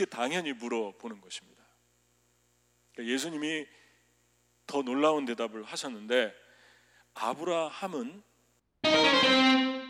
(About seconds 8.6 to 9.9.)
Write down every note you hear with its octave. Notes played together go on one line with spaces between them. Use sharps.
D#4
A#4
C#4
C5
C4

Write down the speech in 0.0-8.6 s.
당연히 물어보는 것입니다. 그러니까 예수님이 더 놀라운 대답을 하셨는데 아브라함은